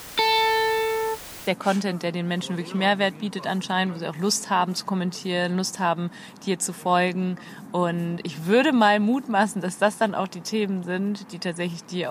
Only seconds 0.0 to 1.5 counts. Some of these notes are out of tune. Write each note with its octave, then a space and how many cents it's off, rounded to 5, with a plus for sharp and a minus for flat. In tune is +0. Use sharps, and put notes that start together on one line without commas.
A4 +15